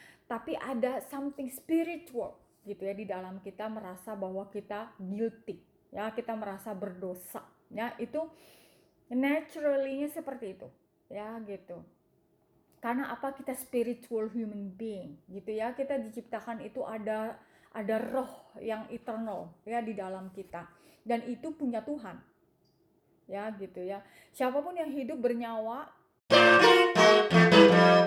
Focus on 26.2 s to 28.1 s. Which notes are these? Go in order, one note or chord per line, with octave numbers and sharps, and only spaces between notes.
A2 C5 D5
F4 F#4 A#4
G#3 A#3 F#4
E2 A3
G#2 G3 B4
F2 G3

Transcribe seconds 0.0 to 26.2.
Tapi ada something spiritual gitu ya di dalam kita merasa bahwa kita guilty ya, kita merasa berdosa ya. Itu naturally seperti itu ya gitu karena apa kita spiritual human being gitu ya kita diciptakan itu ada ada roh yang eternal ya di dalam kita dan itu punya Tuhan ya gitu ya siapa pun yang hidup bernyawa